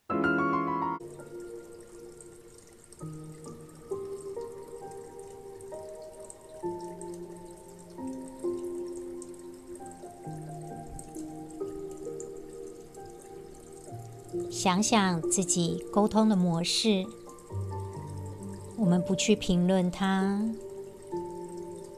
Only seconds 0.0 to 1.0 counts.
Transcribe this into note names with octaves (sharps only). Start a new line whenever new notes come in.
E3 G#3 C#4 F4 E6
F6
C#6
C6
B5
A#5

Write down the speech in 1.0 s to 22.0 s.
想想自己沟通的模式，我们不去评论它，